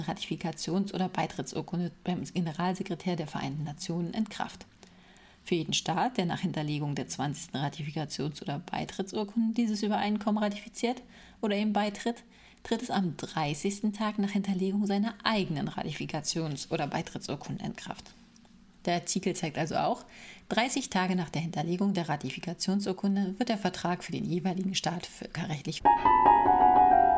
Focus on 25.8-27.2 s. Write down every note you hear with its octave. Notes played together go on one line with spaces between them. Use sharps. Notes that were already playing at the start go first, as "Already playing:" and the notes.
G#5 A#5
A5 B5
G#5 A#5
F#5 G#5
F#5 G#5
F#5 G#5
F5 G5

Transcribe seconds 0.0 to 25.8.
Ratifikations- oder Beitrittsurkunde beim Generalsekretär der Vereinten Nationen in Kraft. Für jeden Staat, der nach Hinterlegung der 20. Ratifikations- oder Beitrittsurkunde dieses Übereinkommen ratifiziert oder ihm beitritt, tritt es am 30. Tag nach Hinterlegung seiner eigenen Ratifikations- oder Beitrittsurkunde in Kraft. Der Artikel zeigt also auch, 30 Tage nach der Hinterlegung der Ratifikationsurkunde wird der Vertrag für den jeweiligen Staat völkerrechtlich